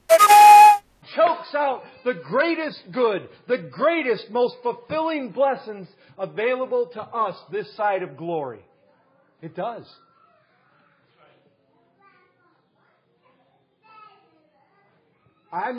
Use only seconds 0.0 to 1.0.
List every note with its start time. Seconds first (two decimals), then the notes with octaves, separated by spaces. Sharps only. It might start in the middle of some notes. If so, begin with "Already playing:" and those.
0.10 E5
0.19 D#6
0.28 G#5